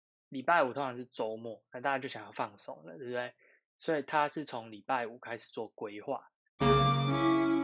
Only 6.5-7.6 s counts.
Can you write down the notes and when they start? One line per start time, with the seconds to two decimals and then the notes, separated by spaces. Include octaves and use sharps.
6.61 B1 C#3 A#3 D6
7.07 C#4 E4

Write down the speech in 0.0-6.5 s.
礼拜五通常是周末，那大家就想要放松了，对不对？所以他是从礼拜五开始做规划，